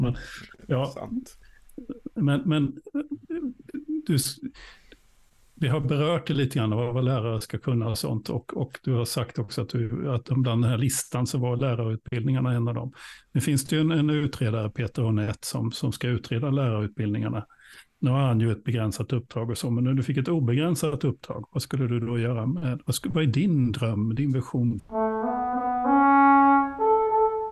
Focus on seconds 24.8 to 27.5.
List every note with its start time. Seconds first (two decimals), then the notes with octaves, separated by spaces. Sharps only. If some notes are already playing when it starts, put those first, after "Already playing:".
24.92 A3
25.23 B3
25.55 B3
25.85 C#4
26.79 A4
27.09 A4